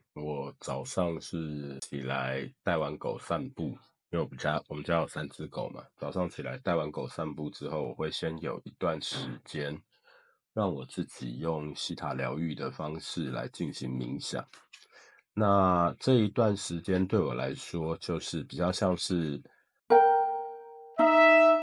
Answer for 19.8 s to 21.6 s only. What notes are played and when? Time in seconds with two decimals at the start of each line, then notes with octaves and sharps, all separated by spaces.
19.90 A#4 G5
20.99 D#4 E5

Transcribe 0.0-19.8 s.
我早上是起来带完狗散步，因为我们家我们家有三只狗嘛。早上起来带完狗散步之后，我会先有一段时间让我自己用西塔疗愈的方式来进行冥想。那这一段时间对我来说，就是比较像是